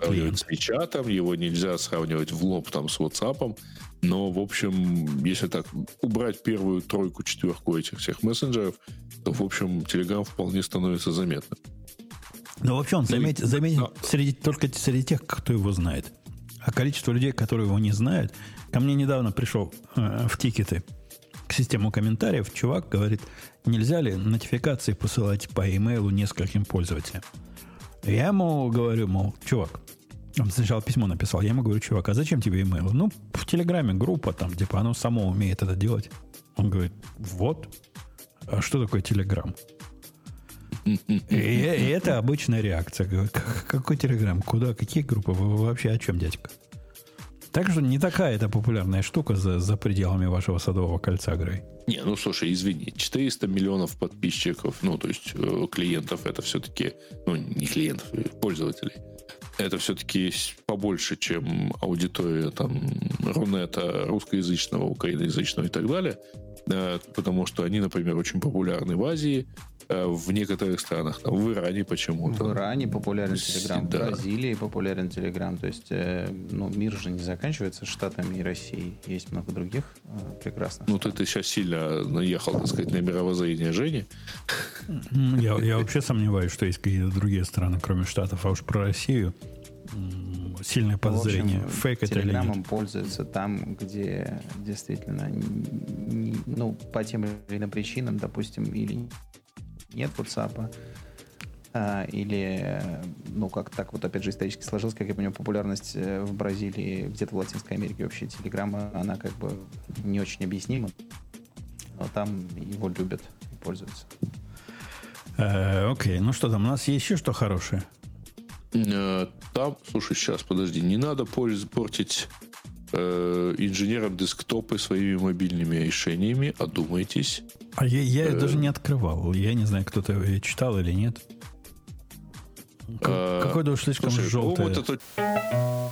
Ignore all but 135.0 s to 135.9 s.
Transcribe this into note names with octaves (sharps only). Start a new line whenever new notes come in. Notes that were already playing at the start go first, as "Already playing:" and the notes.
G#3
E5
B2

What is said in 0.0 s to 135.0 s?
сравнивать с WeChat, его нельзя сравнивать в лоб там с WhatsApp, но, в общем, если так убрать первую тройку, четверку этих всех мессенджеров, то, в общем, Telegram вполне становится заметным. Ну, вообще он заметь, ну, заметит но... среди, только среди тех, кто его знает. А количество людей, которые его не знают, ко мне недавно пришел э, в тикеты к систему комментариев, чувак говорит, нельзя ли нотификации посылать по имейлу нескольким пользователям. Я ему говорю, мол, чувак, он сначала письмо написал, я ему говорю, чувак, а зачем тебе имейл? Ну, в Телеграме группа там, типа, оно само умеет это делать. Он говорит, вот. А что такое Телеграм? И, и это обычная реакция. Какой телеграм? Куда? Какие группы? Вы вообще о чем, дядька? Так что не такая это популярная штука за, за пределами вашего садового кольца, Грей. Не, ну слушай, извини, 400 миллионов подписчиков, ну, то есть э, клиентов, это все-таки, ну, не клиентов, а пользователей. Это все-таки побольше, чем аудитория там Рунета русскоязычного, украиноязычного и так далее. Э, потому что они, например, очень популярны в Азии, Э, в некоторых странах. Там, в Иране почему-то. В Иране популярен Телеграм, да. в Бразилии популярен Телеграм. То есть, э, ну, мир же не заканчивается Штатами и Россией. Есть много других э, прекрасных. Ну, ты, ты сейчас сильно наехал, так сказать, на мировоззрение Жени. Я, я вообще сомневаюсь, что есть какие-то другие страны, кроме Штатов. А уж про Россию сильное подозрение. В общем, Фейк это Телеграмом пользуются там, где действительно, не, ну, по тем или иным причинам, допустим, или нет WhatsApp. А, или, ну, как так вот, опять же, исторически сложилось, как я понимаю, популярность э, в Бразилии, где-то в Латинской Америке вообще Телеграма, она как бы не очень объяснима. там его любят и пользуются. Э, окей, ну что там, у нас есть еще что хорошее? Э, там, слушай, сейчас, подожди, не надо портить э, инженерам десктопы своими мобильными решениями, одумайтесь. А я, я э, даже не открывал. Я не знаю, кто-то читал или нет. А, Какой-то уж слишком слушай, желтый. Вот этот